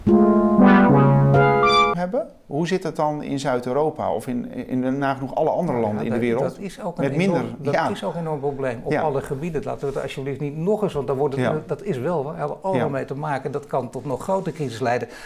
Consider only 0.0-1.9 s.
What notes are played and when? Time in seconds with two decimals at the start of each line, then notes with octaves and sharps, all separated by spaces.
0.07 G#3 A3 F4
0.58 G3 B3
0.89 C#3
1.34 G#4 B4 F5
1.63 D6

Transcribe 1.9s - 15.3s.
hebben, hoe zit het dan in Zuid-Europa of in, in nagenoeg alle andere landen ja, in de wereld? Dat is ook een, met enorm, minder, dat ja. is ook een enorm probleem op alle gebieden. Laten we het alsjeblieft niet nog eens, want dan wordt het, dat is wel, we hebben allemaal mee te maken. Dat kan tot nog grotere crisis leiden.